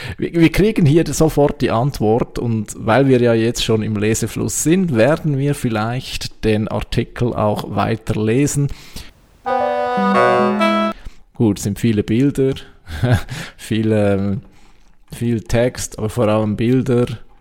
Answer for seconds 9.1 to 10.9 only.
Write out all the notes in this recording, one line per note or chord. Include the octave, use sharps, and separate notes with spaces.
B3 C5 G5
D5
G3
B2 C#5 F5 C#6
G#3
E4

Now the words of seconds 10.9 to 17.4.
Gut, sind viele Bilder, viele, viel Text, aber vor allem Bilder